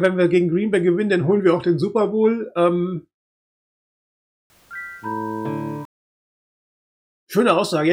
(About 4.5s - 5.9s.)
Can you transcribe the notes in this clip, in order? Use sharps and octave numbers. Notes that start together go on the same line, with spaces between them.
F6 G6 B6
A2 A#5 B5 G6
D3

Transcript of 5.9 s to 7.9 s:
schöne Aussage.